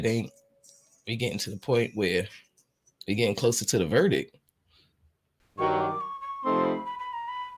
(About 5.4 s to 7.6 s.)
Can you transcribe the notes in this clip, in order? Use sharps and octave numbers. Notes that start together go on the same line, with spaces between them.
G2 D#3 F#3 C#6
D6
C#6
C#6
C3 F3 A3 C4 D#4 C6
B5
B5
B5
A#5
B5